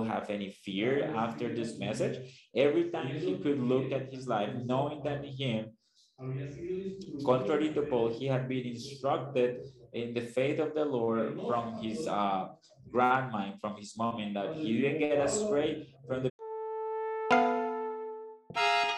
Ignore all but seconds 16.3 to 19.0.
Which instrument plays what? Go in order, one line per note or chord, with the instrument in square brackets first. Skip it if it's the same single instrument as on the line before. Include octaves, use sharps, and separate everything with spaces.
[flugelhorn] A4
[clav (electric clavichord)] B3 F5
[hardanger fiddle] G#4 [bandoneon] F5 A#5 E6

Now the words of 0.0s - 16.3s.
have any fear after this message? Every time he could look at his life, knowing that him, contrary to Paul, he had been instructed in the faith of the Lord from his uh, grandma, from his mom, and that he didn't get astray from the